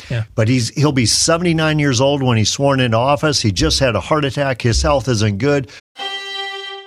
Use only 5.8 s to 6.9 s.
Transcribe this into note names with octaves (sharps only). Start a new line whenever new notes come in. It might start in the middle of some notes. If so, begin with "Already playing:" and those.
G4 G5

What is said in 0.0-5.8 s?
Yeah. But he's he'll be 79 years old when he's sworn into office. He just had a heart attack. His health isn't good.